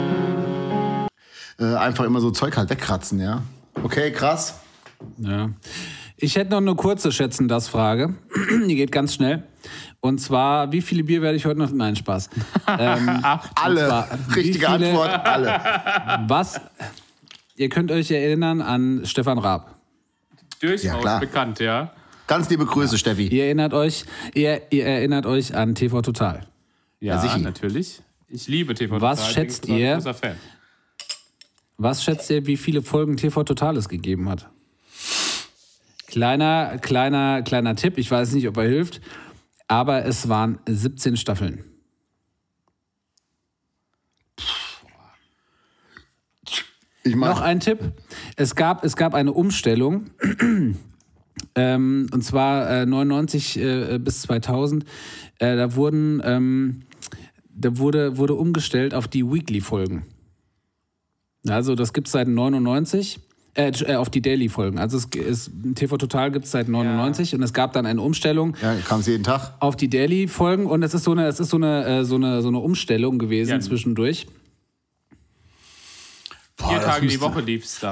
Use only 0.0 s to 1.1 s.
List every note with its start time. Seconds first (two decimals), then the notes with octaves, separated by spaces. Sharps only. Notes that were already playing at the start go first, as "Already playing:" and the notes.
Already playing: C#3 F3 F4
0.11 F#3 F#4
0.41 C#3
0.71 G#3 G#4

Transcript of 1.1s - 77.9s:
äh, einfach immer so Zeug halt wegkratzen, ja. Okay, krass. Ja. Ich hätte noch eine kurze Schätzen das Frage. Die geht ganz schnell. Und zwar, wie viele Bier werde ich heute noch? Nein, Spaß. Ähm, Alle. zwar, Richtige viele- Antwort, alle. was? Ihr könnt euch erinnern an Stefan Raab. Durchaus Ja, klar. bekannt, ja. Ganz liebe Grüße, Steffi. Ihr erinnert euch, ihr, ihr erinnert euch an TV Total. Ja, sicher. natürlich. Ich liebe TV Was Total, schätzt bin ein ihr? großer Fan. Was schätzt ihr, wie viele Folgen TV Total es gegeben hat? Kleiner, kleiner, kleiner Tipp. Ich weiß nicht, ob er hilft. Aber es waren 17 Staffeln. Ich Noch mach, ein Tipp. Es gab, es gab eine Umstellung. ähm, und zwar äh, 99 äh, bis 2000. Äh, da wurden, ähm, da wurde, wurde umgestellt auf die Weekly-Folgen. Also das gibt's seit 99. Äh, äh, auf die Daily-Folgen. Also es ist, TV Total gibt es seit 99 und es gab dann eine Umstellung Ja, kam jeden Tag. auf die Daily-Folgen und es ist so eine, es ist so eine, äh, so eine, so eine Umstellung gewesen Ja. zwischendurch. Boah, Vier Tage die Woche lief's da.